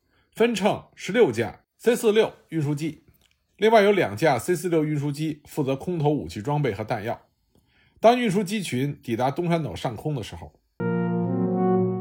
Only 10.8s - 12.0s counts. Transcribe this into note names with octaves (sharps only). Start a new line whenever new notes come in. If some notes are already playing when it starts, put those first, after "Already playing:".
Already playing: A#2 F3 A#4
A#2 F#3 C4
F#4